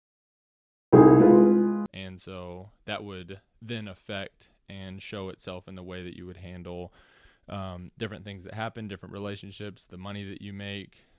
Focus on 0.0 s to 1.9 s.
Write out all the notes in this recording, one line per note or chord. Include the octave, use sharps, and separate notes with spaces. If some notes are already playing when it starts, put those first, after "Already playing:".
C2 D#4 G#4
G#3 F4 B4